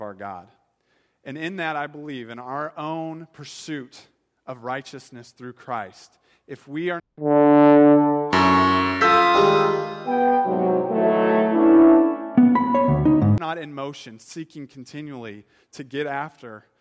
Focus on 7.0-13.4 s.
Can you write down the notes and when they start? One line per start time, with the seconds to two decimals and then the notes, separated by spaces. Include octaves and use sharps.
7.20 D3
8.33 F#2 E4 C#6
9.01 F4 A4 D#6 E6 G6 B6
9.34 D#3 G3 G#3
10.07 B3 G5
10.45 C2 G#2 C3 F#3
10.91 A2 D#3 E3 F#3 A3
11.53 A3 B3 C#4 D4 E4
12.38 B3
12.55 B5
12.75 C#5
12.88 D2
13.05 D#4
13.22 G#2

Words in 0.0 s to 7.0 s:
our God. And in that, I believe, in our own pursuit of righteousness through Christ, if we are